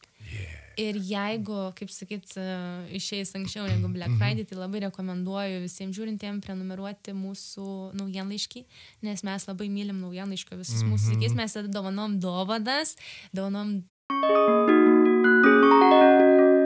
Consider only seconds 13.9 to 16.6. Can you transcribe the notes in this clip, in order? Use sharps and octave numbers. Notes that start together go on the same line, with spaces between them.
C#4 C#6
D#5
G#4
D#6
A#3
D#4 F#4
A#3
F#4
A#3 F#6
C#4 G#4 D#6
C#4 C#6
A#5
F#4 F#5
D#5
C#4
F#4
C#4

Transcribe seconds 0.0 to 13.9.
Yeah. Ir jeigu, kaip sakyt, e, išeis anksčiau negu Black mhm. Friday, tai labai rekomenduoju visiems žiūrintiem prenumeruoti mūsų naujienlaiškį, nes mes labai mylim naujienlaiškio visus mūsų sakys, mhm. mes dovanom dovanas, dovanom